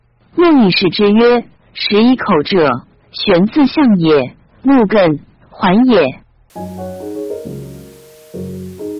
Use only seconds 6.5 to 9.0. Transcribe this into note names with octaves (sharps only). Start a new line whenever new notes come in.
F#2 F#3 D#5 G#5
C#5 F#5
D#4 G#4
G#4 C#5
A#4 D#5
C#2 C#3 F#3
F#2 C#3 F#3 F#4 A#4
D#4 G#4